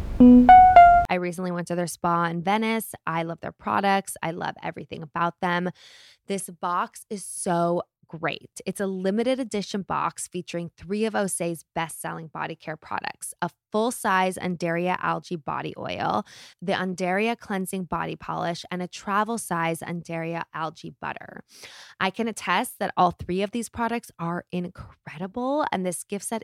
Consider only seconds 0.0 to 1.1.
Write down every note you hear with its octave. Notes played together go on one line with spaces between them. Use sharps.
B3
F#5
F5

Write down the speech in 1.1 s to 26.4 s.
I recently went to their spa in Venice. I love their products, I love everything about them. This box is so great. It's a limited edition box featuring three of Osea's best selling body care products a full size Undaria algae body oil, the Undaria cleansing body polish, and a travel size Undaria algae butter. I can attest that all three of these products are incredible, and this gift set